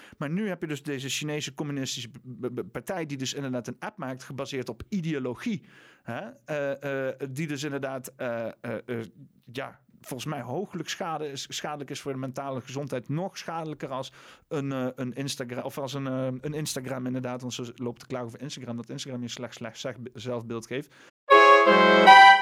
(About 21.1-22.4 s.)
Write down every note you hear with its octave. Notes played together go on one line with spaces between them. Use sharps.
E4 G#4 C5 C#5
F#3 G#3 E4 C5
G5 B5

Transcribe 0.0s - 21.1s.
Maar nu heb je dus deze Chinese communistische b- die dus inderdaad een app maakt gebaseerd op ideologie. Hè? Eh, eh, die dus inderdaad, eh, ja, volgens mij hooglijk schade is, schadelijk is voor de mentale gezondheid. Nog schadelijker als een, een Instagram, of als een, een Instagram inderdaad. Want ze loopt te klagen over Instagram, dat Instagram je slecht, slecht zeg- zelfbeeld geeft.